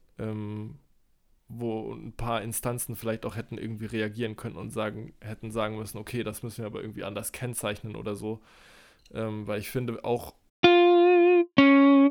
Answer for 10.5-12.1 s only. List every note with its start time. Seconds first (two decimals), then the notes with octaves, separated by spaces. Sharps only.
10.64 F4
11.58 C#4